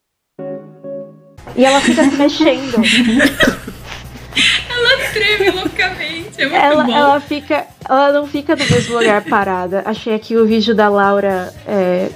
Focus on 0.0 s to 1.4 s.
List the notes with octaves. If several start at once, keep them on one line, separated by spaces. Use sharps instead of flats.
D#3 G#3 C#4 F#4 C#5
D#3 G#3 C#4 F#4 C#5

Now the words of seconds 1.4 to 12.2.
e ela fica se mexendo. Ela treme loucamente. É muito Ela, bom. ela fica. Ela não fica no mesmo lugar parada. Achei aqui o vídeo da Laura é,